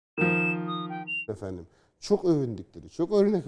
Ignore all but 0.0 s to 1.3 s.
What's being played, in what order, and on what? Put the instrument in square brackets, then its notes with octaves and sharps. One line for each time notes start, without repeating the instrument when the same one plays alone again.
[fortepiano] D#3 F3 [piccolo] E7
[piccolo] D#6
G5
F7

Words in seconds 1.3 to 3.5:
efendim. Çok övündükleri, çok örnek